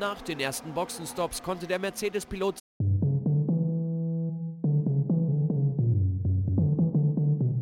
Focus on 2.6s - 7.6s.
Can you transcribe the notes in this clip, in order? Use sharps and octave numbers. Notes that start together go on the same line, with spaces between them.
G2
C#3
D3
E3
D3
C#3
E3
C#3
D3
D3
C#3
A#2
G2
F#2
F#2
F#2
E3
D3
E3
D3
D3
B2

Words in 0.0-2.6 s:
nach den ersten Boxenstops konnte der Mercedes-Pilot